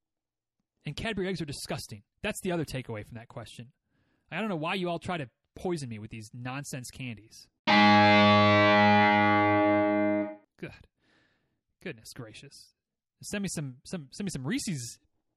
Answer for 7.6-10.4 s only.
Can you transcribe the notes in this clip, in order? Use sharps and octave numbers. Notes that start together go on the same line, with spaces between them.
D#4 G#4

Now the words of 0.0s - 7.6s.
and Cadbury eggs are disgusting. That's the other takeaway from that question. I don't know why you all try to poison me with these nonsense candies.